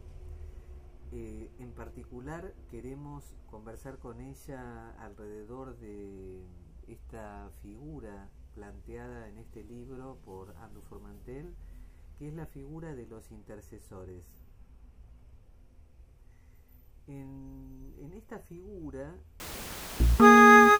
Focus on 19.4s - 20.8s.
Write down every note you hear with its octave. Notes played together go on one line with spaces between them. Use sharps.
A#1
A#3 G#4 D#6